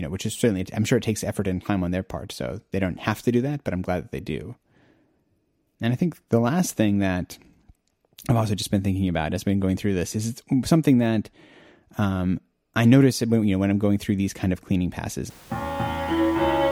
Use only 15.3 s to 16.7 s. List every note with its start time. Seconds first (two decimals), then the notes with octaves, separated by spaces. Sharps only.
15.52 E2 C#4
15.80 E2
16.08 E3
16.35 C#2 C#4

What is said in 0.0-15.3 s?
know, which is certainly I'm sure it takes effort and time on their part, so they don't have to do that, but I'm glad that they do. And I think the last thing that I've also just been thinking about as been going through this is something that um, I notice when you know when I'm going through these kind of cleaning passes